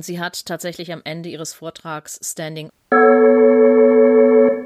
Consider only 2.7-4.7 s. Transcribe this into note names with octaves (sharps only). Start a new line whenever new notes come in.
B3 A4 C#5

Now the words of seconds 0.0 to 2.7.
sie hat tatsächlich am Ende ihres Vortrags Standing